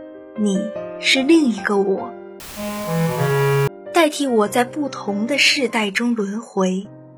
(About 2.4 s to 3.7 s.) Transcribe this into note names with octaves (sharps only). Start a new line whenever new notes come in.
G#3
E3
B2
C#3